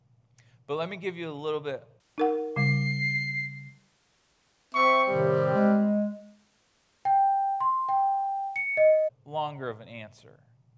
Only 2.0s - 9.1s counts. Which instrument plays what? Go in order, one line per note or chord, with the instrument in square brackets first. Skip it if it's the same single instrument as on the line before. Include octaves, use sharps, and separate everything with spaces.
[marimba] D#4 A#4 F#5
[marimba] C#3 G3 [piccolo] C7
[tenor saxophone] C4 [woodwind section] E5 [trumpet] C#6
[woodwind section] A2 C3 D#3 [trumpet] G3
[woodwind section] G#3
[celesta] G5
C6
G5
C#7
D#5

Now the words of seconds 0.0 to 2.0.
But let me give you a little bit